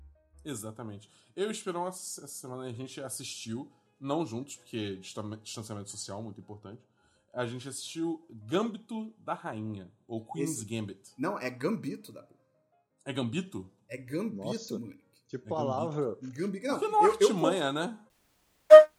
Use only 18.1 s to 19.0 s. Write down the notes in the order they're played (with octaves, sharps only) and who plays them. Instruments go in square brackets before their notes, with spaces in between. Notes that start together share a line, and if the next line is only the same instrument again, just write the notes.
[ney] D#5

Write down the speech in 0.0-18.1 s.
Exatamente. Eu e o Esperão, essa semana a gente assistiu, não juntos, porque distanciamento social, muito importante. A gente assistiu Gambito da Rainha, ou Queen's Esse... Gambit. Não, é Gambito da. É Gambito? É Gambito, Nossa, moleque. Que palavra. É Gambito. Não, não é artimanha, né?